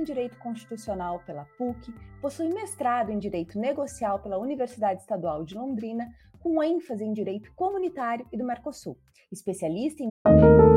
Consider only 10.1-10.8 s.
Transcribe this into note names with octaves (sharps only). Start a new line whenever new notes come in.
D#2 D#3 A3 C4 D#5
A#4
A4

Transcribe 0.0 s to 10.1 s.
Direito Constitucional pela PUC, possui mestrado em Direito Negocial pela Universidade Estadual de Londrina, com ênfase em Direito Comunitário e do Mercosul, especialista em